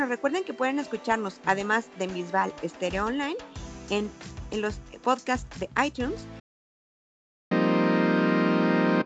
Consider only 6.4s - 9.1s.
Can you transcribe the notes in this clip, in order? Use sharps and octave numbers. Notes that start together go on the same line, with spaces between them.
F3 G3 A#3 C4 D#4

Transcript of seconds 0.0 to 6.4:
recuerden que pueden escucharnos además de Bisbal Stereo Online en, en los podcasts de iTunes